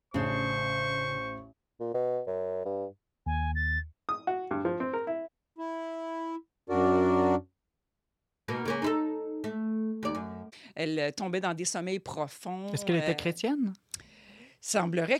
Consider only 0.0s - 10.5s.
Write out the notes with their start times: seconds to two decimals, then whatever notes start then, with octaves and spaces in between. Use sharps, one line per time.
0.14 A1 C#3 D4 C5 C#6
1.80 A#2
1.94 B2
2.27 F#2
2.65 G2
3.26 D#2 G#5
3.55 A6
4.09 D#6
4.27 F#4
4.51 G2
4.65 F3
4.80 C4
4.93 A#4
5.07 E4
5.58 E4
6.69 F#2 D4 F#4 A#4 D5
8.48 B2 A#3 D#4
8.65 C#3 A#3 C#4
8.82 D#4 E4 A4
9.44 A3
10.03 D#2 D5
10.15 F#2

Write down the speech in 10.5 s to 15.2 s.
elle tombait dans des sommeils profonds. Est-ce qu'elle était Euh, chrétienne? Semblerait